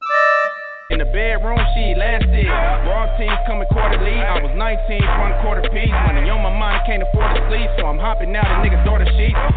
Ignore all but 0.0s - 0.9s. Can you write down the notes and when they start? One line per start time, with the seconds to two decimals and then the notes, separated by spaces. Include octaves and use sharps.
0.02 E6
0.06 D6
0.10 D5
0.14 D#5